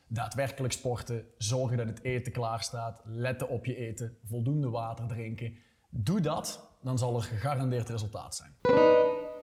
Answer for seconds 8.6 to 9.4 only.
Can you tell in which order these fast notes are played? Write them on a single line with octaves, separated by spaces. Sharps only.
B4 C4 D4 D#4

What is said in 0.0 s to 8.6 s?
daadwerkelijk sporten, zorgen dat het eten klaar staat, letten op je eten, voldoende water drinken. Doe dat, dan zal er gegarandeerd resultaat zijn.